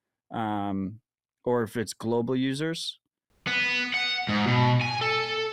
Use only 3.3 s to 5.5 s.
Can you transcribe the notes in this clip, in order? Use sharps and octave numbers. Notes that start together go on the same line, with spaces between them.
B3
F#5
G#2
B2
G#5
A4